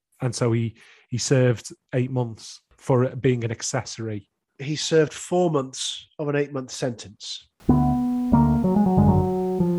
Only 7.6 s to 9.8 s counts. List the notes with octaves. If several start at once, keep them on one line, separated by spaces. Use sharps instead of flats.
D2 D3 B3
D2 D3 A#3
F#3
G#3
F#3
G#1 F#2 D3 G#3
F#3
F3